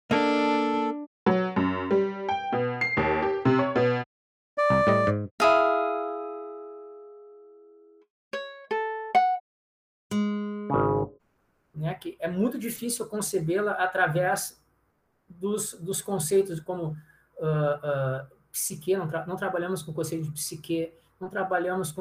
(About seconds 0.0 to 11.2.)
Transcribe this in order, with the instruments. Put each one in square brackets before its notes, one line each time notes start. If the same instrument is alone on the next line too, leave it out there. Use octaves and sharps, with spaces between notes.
[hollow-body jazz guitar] A#3 D#5 [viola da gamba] D4 [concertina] A4
[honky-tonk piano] F#3
F#2
G3
G5
B2
C7
D#2
G4
C3
C#5
B2
[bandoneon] D5
[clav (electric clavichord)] C2
A2 G3 D#5
G#2
[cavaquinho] E4 G#4 F5
[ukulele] C#5
A4
F#5
[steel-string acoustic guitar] G#3
[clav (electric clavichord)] G#1 C#3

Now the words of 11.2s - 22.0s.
né, que é muito difícil concebê-la através dos, dos conceitos como uh, uh, psique, não, tra não, trabalhamos com o conceito de psique, não trabalhamos com